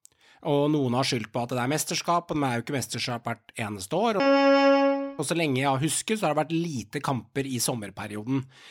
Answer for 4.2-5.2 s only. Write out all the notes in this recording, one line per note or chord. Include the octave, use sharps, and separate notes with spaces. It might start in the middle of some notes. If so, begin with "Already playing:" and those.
Already playing: C#4